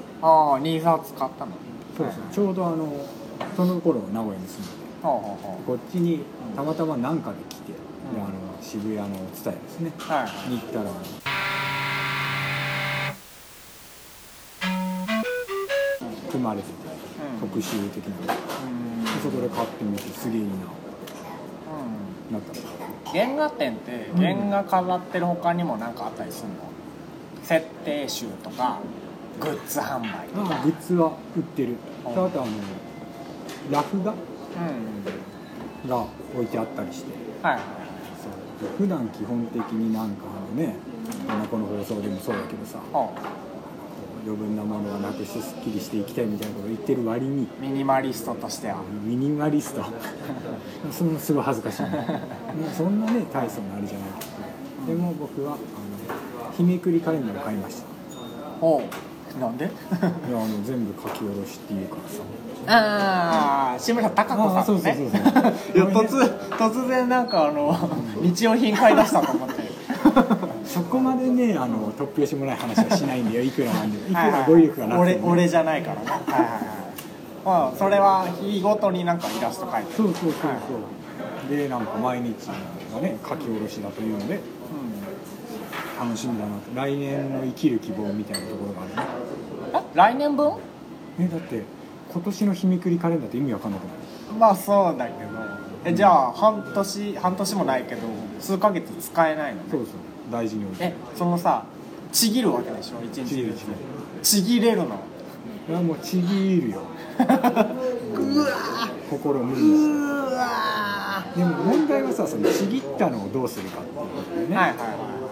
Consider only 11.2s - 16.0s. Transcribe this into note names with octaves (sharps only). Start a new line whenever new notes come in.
C#3 G3
F#3
A3
B4
G4
C#5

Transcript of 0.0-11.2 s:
ど、ああ2冊買ったの。そうそうちょうどあのその頃名古屋に住んでてこっちにたまたま何かで来て、うん。であの渋谷の蔦屋ですね。はいはい。に行ったら